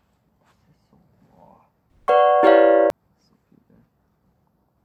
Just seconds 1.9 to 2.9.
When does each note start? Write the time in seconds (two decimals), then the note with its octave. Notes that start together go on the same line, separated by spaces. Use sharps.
2.08 B4 D5 F#5 C#6
2.43 E4 G4 B4 C#5 D5 F5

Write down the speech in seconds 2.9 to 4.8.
Das ist so viel, ey.